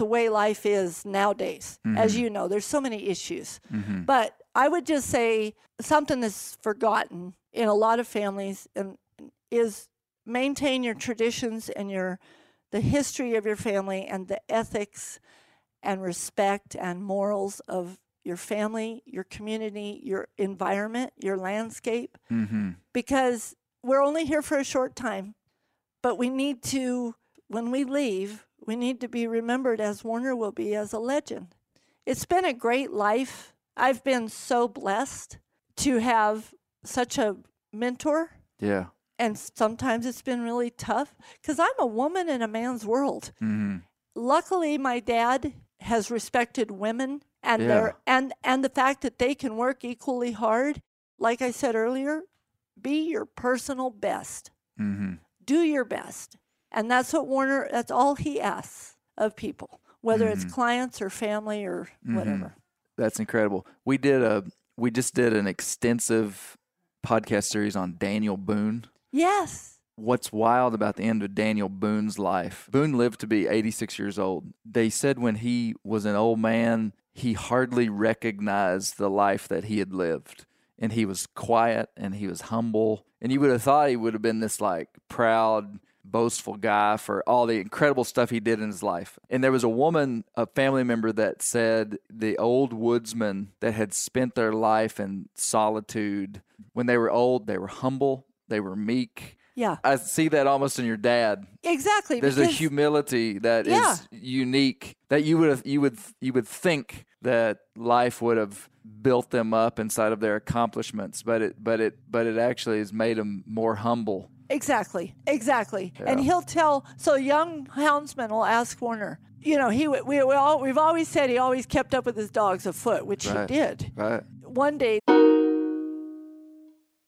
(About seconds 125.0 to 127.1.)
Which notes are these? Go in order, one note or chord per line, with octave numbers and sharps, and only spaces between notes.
D#4 F#4 A#4